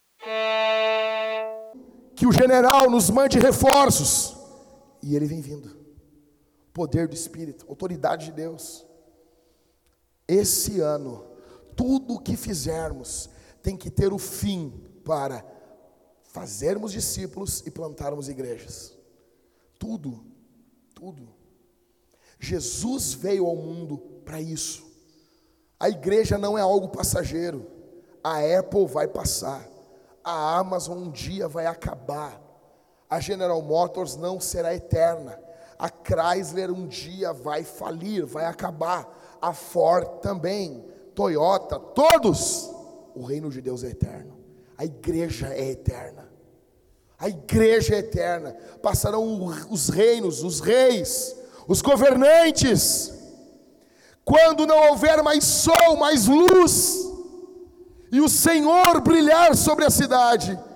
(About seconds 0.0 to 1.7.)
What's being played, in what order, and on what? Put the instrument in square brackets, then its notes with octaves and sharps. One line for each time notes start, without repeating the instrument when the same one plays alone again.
[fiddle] A3 A4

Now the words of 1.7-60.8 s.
que o general nos mande reforços, e ele vem vindo. Poder do Espírito, autoridade de Deus. Esse ano, tudo o que fizermos tem que ter o fim para fazermos discípulos e plantarmos igrejas. Tudo, tudo. Jesus veio ao mundo para isso. A igreja não é algo passageiro. A Apple vai passar. A Amazon um dia vai acabar. A General Motors não será eterna. A Chrysler um dia vai falir, vai acabar. A Ford também. Toyota, todos. O reino de Deus é eterno. A igreja é eterna. A igreja é eterna. Passarão os reinos, os reis os governantes, quando não houver mais sol, mais luz, e o Senhor brilhar sobre a cidade,